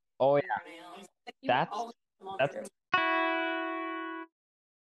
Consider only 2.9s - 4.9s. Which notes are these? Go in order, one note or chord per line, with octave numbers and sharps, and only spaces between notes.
E4 F#4